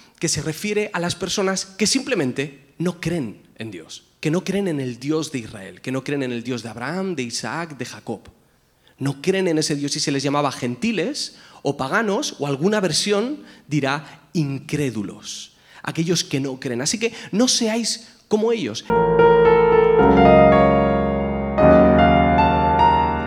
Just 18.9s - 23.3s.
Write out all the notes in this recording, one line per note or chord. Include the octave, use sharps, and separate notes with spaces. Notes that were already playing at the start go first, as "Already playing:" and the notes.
Already playing: A1 A2 F3 A#4
A#4
A4
A4
C#2 C#3 F#3 A#4
F5
D#5
C#5
D#2 C#3 F#3 D#5
F5
A5
A#5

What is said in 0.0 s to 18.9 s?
que se refiere a las personas que simplemente no creen en Dios, que no creen en el Dios de Israel, que no creen en el Dios de Abraham, de Isaac, de Jacob no creen en ese Dios y se les llamaba gentiles o paganos o alguna versión dirá incrédulos, aquellos que no creen. Así que no seáis como ellos.